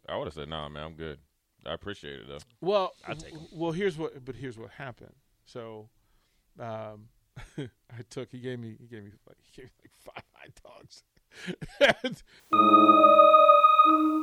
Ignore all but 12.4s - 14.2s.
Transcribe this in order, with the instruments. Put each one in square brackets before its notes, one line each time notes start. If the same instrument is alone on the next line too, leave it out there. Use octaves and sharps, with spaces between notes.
[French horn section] A2 G#3 D#4 [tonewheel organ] D#6
[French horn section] D5 D#5
D#4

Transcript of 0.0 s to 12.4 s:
I would have said nah, man. I'm good. I appreciate it though. Well, I'll take 'em. w- well, here's what, but here's what happened. So, um, I took. He gave me. He gave me like he gave me like five hot dogs. And